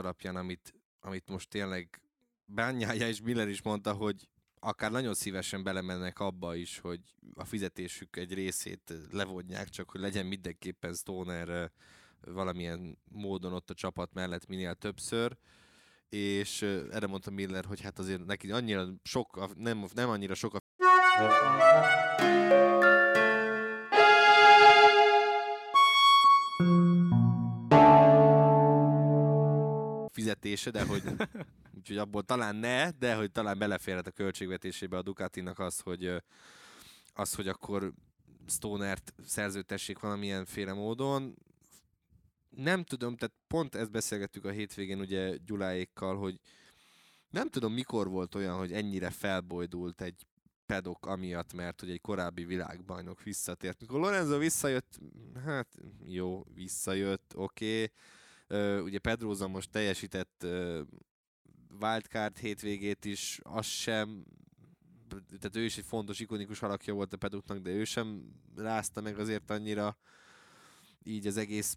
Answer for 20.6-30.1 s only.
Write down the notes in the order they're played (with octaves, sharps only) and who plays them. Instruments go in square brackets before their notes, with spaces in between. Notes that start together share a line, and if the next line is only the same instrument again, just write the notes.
[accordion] F#4
F#5
A2
D5
C#3
E5
D#3
F#5
[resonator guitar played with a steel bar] G#3 F4
[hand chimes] C#5
F6 A6
[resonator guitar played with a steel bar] A3
[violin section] G#4 F5
[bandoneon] C#6
[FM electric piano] F3
A#2
[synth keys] D3 [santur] A3 C#4 A4